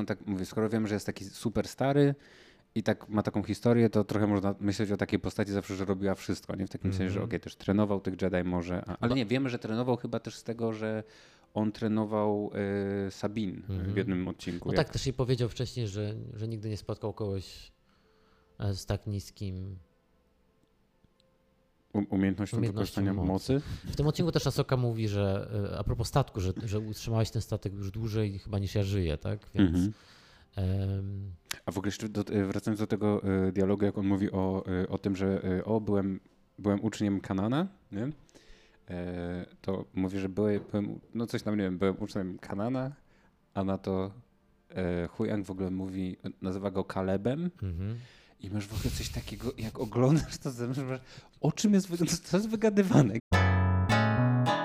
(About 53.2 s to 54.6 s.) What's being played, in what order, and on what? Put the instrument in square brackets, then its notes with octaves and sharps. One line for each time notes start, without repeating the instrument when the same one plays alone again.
[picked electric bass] F#2 [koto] C#3 F#3 B3 E4 A4
[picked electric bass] A2 [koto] G#3 C#4 F#4 A4
[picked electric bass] B2
[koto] E3 G#3 B3 D4